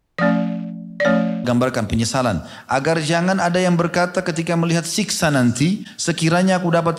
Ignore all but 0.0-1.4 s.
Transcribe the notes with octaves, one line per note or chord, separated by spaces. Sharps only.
F3 A3 C#4 D5
D5
F3 A3 C#4 C#5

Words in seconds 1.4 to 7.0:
gambarkan penyesalan. Agar jangan ada yang berkata ketika melihat siksa nanti, sekiranya aku dapat